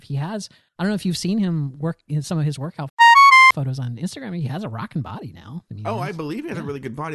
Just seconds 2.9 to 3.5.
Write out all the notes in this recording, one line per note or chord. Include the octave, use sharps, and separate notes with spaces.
A#5
C#6
C6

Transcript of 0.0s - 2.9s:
He has I don't know if you've seen him work in some of his workout